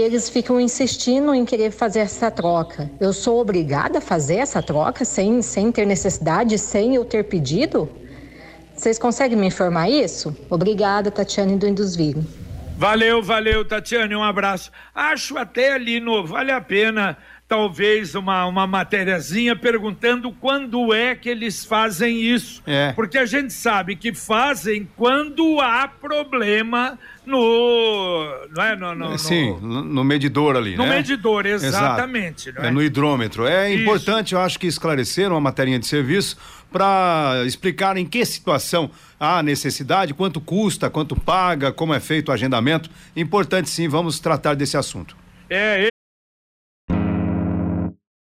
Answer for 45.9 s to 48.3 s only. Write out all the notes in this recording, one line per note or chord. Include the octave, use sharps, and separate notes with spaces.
F2 G#2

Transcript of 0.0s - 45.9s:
eles ficam insistindo em querer fazer essa troca. Eu sou obrigada a fazer essa troca sem, sem ter necessidade, sem eu ter pedido? Vocês conseguem me informar isso? Obrigada, Tatiane do Indusville. Valeu, valeu, Tatiane, um abraço. Acho até ali no vale a pena talvez uma, uma matériazinha perguntando quando é que eles fazem isso. É. Porque a gente sabe que fazem quando há problema no. Não é? No, no, Sim, no, no medidor ali. No né? medidor, exatamente. É? é? no hidrômetro. É isso. importante, eu acho que esclarecer uma matéria de serviço para explicar em que situação há necessidade, quanto custa, quanto paga, como é feito o agendamento. Importante sim, vamos tratar desse assunto. É,